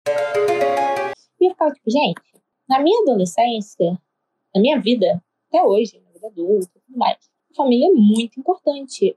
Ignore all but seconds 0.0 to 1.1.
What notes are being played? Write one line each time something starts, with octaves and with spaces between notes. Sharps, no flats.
D3
F5
G#3
F4
C#4
G#5
G4